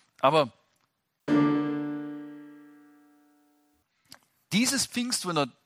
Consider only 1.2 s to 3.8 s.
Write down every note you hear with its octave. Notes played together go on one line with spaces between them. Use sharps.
D3 A#3 D4